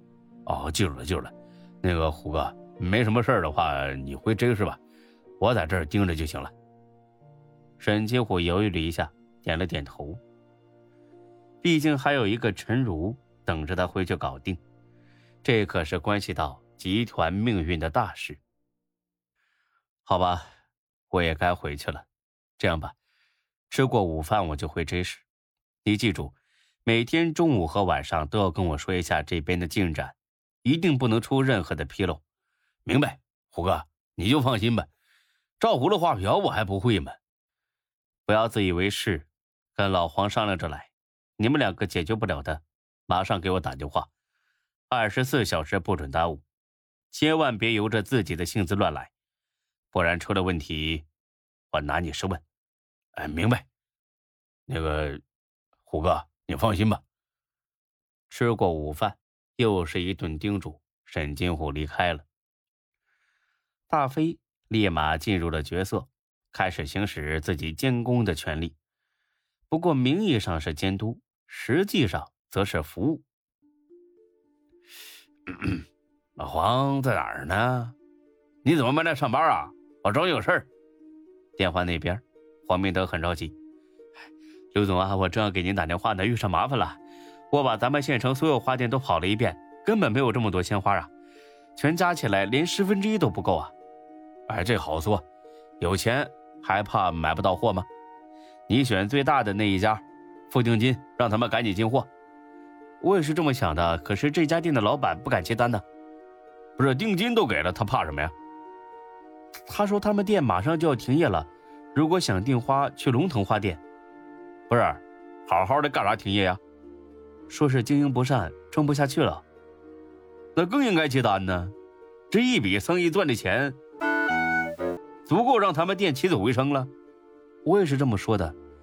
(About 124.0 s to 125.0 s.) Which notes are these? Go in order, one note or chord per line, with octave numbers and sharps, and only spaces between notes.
D4 E4 A4 F#6
E2 F#5
D5
F2 C#5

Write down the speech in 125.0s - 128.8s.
足够让他们店起死回生了。我也是这么说的，